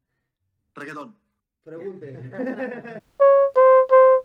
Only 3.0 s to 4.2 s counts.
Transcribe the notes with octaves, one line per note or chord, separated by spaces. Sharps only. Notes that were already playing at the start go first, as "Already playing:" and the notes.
C#5
C5
C5